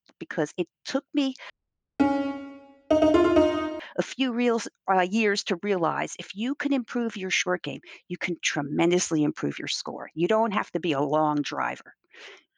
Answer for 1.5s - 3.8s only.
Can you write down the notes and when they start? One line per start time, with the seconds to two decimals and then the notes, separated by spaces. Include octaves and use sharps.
2.00 C#4
2.91 D#4
3.02 D#4
3.14 F4
3.24 F4
3.36 D#4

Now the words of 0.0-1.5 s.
because it took me